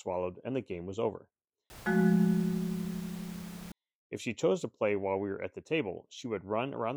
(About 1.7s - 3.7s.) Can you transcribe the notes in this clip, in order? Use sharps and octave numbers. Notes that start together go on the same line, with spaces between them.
F3 G#3 A3 F#4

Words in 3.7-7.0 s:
If she chose to play while we were at the table, she would run around